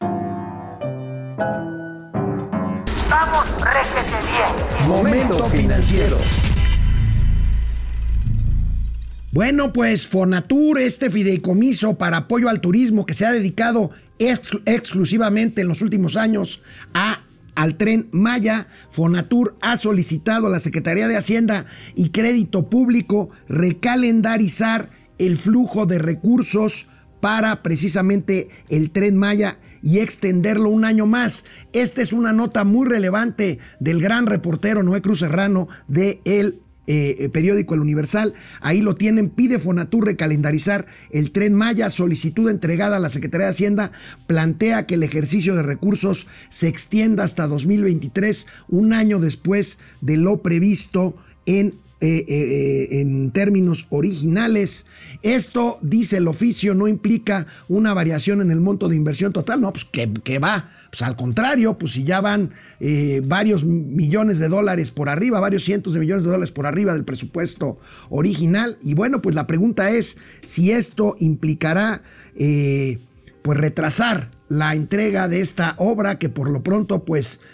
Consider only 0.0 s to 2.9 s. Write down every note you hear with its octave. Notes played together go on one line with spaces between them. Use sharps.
A1 G2 F4
C3 D5
E1 A1 C5 E5 G#5 F#6
E3
D#1 A#1 F#2 D3 G4
G#1 F#2